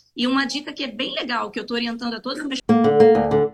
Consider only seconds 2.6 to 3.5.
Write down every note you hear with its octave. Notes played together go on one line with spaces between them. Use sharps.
A#3
D3
A#3
D2
D3